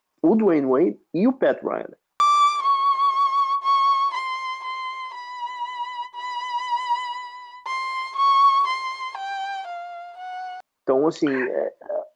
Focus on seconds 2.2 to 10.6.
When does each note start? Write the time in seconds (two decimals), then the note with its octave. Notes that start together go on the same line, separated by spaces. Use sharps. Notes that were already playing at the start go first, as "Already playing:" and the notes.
Already playing: D6
2.63 C#6
3.63 C#6
4.14 C6
4.64 C6
5.14 B5
6.15 B5
7.67 C6
8.16 C#6
8.67 C6
9.17 G5
9.67 F5
10.18 F#5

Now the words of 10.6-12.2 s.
Então, assim, é,